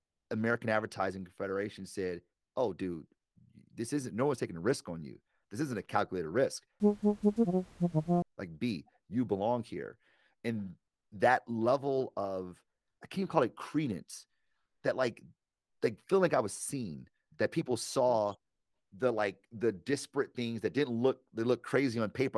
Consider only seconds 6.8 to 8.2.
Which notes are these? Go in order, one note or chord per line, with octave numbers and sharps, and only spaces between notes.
G#3
G#3
G#3
A#3
F3
F#3
F3
D#3
F3